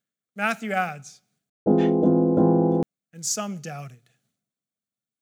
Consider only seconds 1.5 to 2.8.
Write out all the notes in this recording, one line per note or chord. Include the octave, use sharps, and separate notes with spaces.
E3 G#3 C4 F4
E3 G#3 C4 F4
E3 G#3 C4 F4